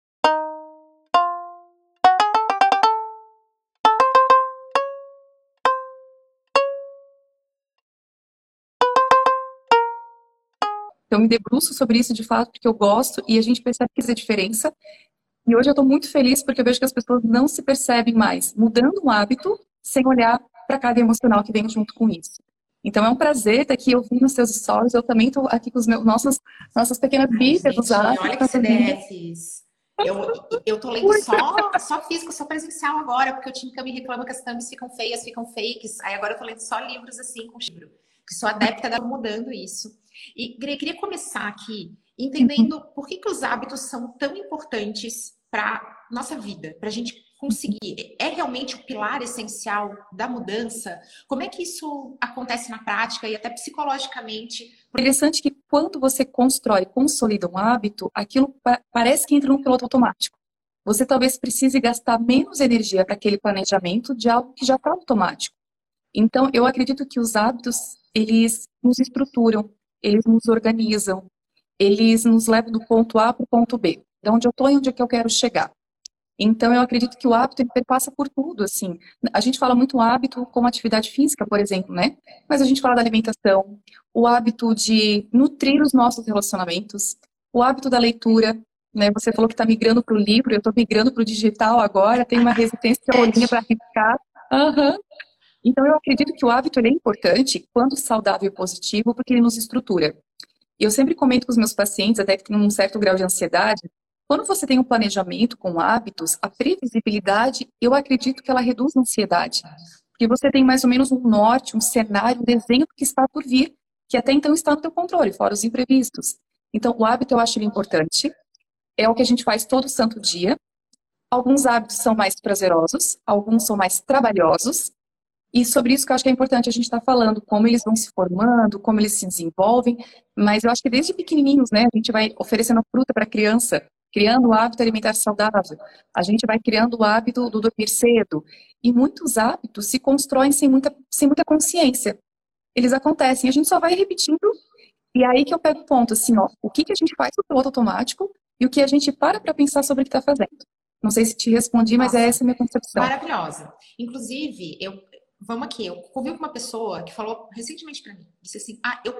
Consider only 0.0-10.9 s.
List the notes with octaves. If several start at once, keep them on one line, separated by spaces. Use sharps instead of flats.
D#4
F4
F#4
G#4
A4
G4
G4
G4
A4
A4
C5
C5
C5
C#5
C5
C#5
B4
C5
C5
C5
A#4
G#4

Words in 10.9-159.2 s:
Então, me debruço sobre isso de fato porque eu gosto e a gente percebe que faz diferença. E hoje eu estou muito feliz porque eu vejo que as pessoas não se percebem mais mudando um hábito sem olhar para a carga emocional que vem junto com isso. Então é um prazer estar aqui ouvindo os seus stories. Eu também estou aqui com os meus, nossos, nossas pequenas bíblias dos hábitos. Olha que CDFs. Eu, eu tô lendo só, só físico, só presencial agora, porque o time que me reclama que as thumbs ficam feias, ficam fakes. Aí agora eu tô lendo só livros assim, com livro. Que sou adepta da mudando isso. E queria começar aqui entendendo por que, que os hábitos são tão importantes para nossa vida, para a gente conseguir. É realmente o pilar essencial da mudança? Como é que isso acontece na prática e até psicologicamente? Interessante que quando você constrói, consolida um hábito, aquilo parece que entra no piloto automático. Você talvez precise gastar menos energia para aquele planejamento de algo que já está automático. Então, eu acredito que os hábitos, eles nos estruturam, eles nos organizam, eles nos levam do ponto A para o ponto B, de onde eu estou e onde é que eu quero chegar. Então, eu acredito que o hábito passa por tudo, assim. A gente fala muito hábito como atividade física, por exemplo, né? Mas a gente fala da alimentação, o hábito de nutrir os nossos relacionamentos, o hábito da leitura, né? Você falou que está migrando para o livro, eu estou migrando para o digital agora, tem uma resistência olhinha para arriscar. Uhum. Então, eu acredito que o hábito é importante quando saudável e positivo, porque ele nos estrutura. Eu sempre comento com os meus pacientes, até que tem um certo grau de ansiedade, quando você tem um planejamento com hábitos, a previsibilidade, eu acredito que ela reduz a ansiedade. Porque você tem mais ou menos um norte, um cenário, um desenho que está por vir, que até então está no teu controle, fora os imprevistos. Então, o hábito eu acho importante. É o que a gente faz todo santo dia. Alguns hábitos são mais prazerosos, alguns são mais trabalhosos, e sobre isso que eu acho que é importante a gente estar tá falando, como eles vão se formando, como eles se desenvolvem, mas eu acho que desde pequenininhos, né, a gente vai oferecendo fruta para a criança, criando o hábito alimentar saudável, a gente vai criando o hábito do dormir cedo, e muitos hábitos se constroem sem muita, sem muita consciência. Eles acontecem, a gente só vai repetindo, e é aí que eu pego o ponto, assim, ó, o que, que a gente faz no piloto automático e o que a gente para para pensar sobre o que está fazendo. Não sei se te respondi, mas é essa a minha concepção. Maravilhosa. Inclusive, eu, vamos aqui, eu ouvi uma pessoa que falou recentemente para mim, disse assim, ah, eu